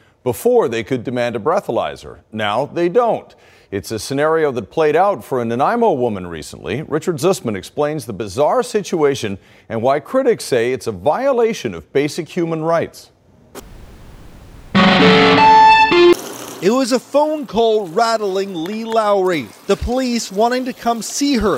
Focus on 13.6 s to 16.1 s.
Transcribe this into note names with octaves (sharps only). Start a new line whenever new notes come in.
F#3 G#3
C#4 A4
A5
F4